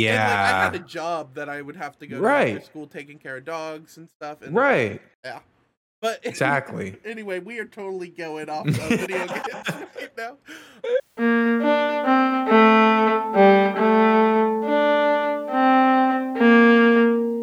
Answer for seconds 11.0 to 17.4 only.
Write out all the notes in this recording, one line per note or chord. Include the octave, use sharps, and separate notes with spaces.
A#3
D4
C4
A3
G3
A3
D4
C4
A#3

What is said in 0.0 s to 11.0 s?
yeah. like, I had a job that I would have to go to Right. after school taking care of dogs and stuff. And right. But Exactly. anyway, we are totally going off of video games right now.